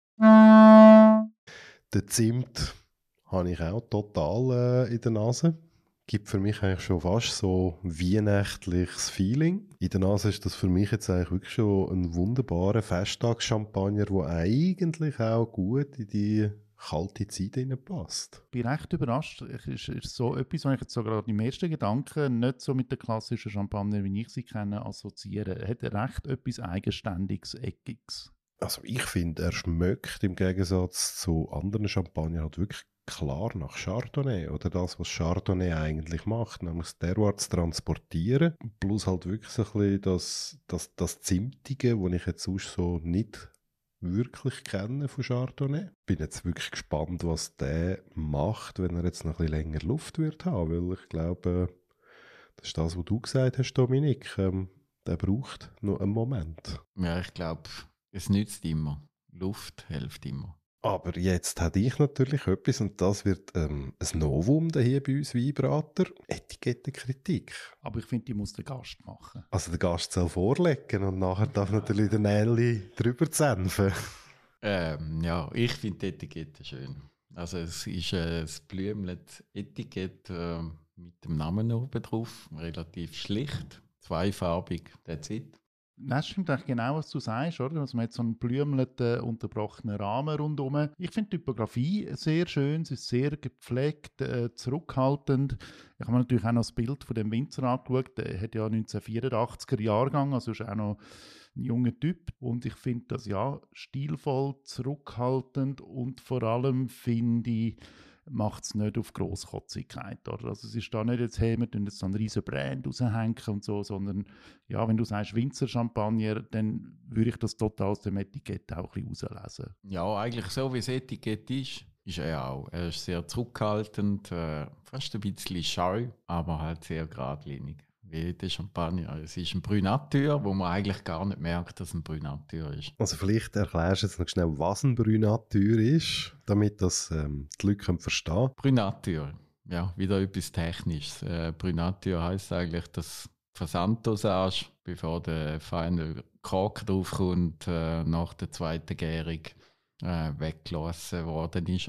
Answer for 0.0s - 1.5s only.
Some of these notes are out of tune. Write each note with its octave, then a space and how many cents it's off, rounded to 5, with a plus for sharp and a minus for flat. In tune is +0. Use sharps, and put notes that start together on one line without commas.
A3 -15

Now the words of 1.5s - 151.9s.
Der Zimt habe ich auch total äh, in der Nase. Gibt für mich eigentlich schon fast so weihnachtliches Feeling. In der Nase ist das für mich jetzt eigentlich wirklich schon ein wunderbarer Festtagschampagner, der eigentlich auch gut in die kalte Zeit passt. Ich bin recht überrascht. Es ist, ist so etwas, was ich jetzt so gerade im ersten Gedanken nicht so mit der klassischen Champagner, wie ich sie kenne, assoziere. Er hat recht etwas Eigenständiges, Eckiges. Also ich finde, er schmeckt im Gegensatz zu anderen Champagner halt wirklich klar nach Chardonnay oder das, was Chardonnay eigentlich macht, nämlich das zu transportieren, plus halt wirklich so ein bisschen das, das, das Zimtige, das ich jetzt sonst so nicht wirklich kennen von Chardonnay. Bin jetzt wirklich gespannt, was der macht, wenn er jetzt noch ein bisschen länger Luft wird haben, weil ich glaube, das ist das, was du gesagt hast, Dominik. Ähm, der braucht noch einen Moment. Ja, ich glaube, es nützt immer. Luft hilft immer. Aber jetzt hätte ich natürlich etwas, und das wird ähm, ein Novum hier bei uns Weinbrater, Etikettenkritik. Aber ich finde, die muss der Gast machen. Also der Gast soll vorlegen und nachher darf natürlich der Nelly drüber zämpfen. Ähm, ja, ich finde die Etikette schön. Also es ist ein blümlet Etikett äh, mit dem Namen oben drauf, relativ schlicht, zweifarbig, that's it. Das stimmt eigentlich genau, was du sagst, oder? Also man hat so einen blümelten, unterbrochenen Rahmen rundherum. Ich finde die Typografie sehr schön, sie ist sehr gepflegt, äh, zurückhaltend. Ich habe mir natürlich auch noch das Bild von dem Winzer angeschaut, der hat ja 1984er Jahrgang, also ist auch noch ein junger Typ. Und ich finde das ja stilvoll, zurückhaltend und vor allem finde ich, macht es nicht auf Grosskotzigkeit. Oder? Also es ist da nicht jetzt, hey, wir tun jetzt so einen riesen Brand raushängen und so, sondern ja, wenn du sagst Winzer Champagner, dann würde ich das total aus dem Etikett auch ein bisschen rauslesen. Ja, eigentlich so, wie das Etikett ist, ist er auch. Er ist sehr zurückhaltend, äh, fast ein bisschen scheu, aber halt sehr geradlinig wie der Champagner. Es ist ein Brünateur, wo man eigentlich gar nicht merkt, dass es ein Brünateur ist. Also vielleicht erklärst du jetzt noch schnell, was ein Brünateur ist, damit das ähm, die Leute können verstehen Brünateur, ja, wieder etwas Technisches. Äh, Brünateur heisst eigentlich, dass Versanddosage, bevor der feine Kork draufkommt, äh, nach der zweiten Gärung äh, weggelassen worden ist.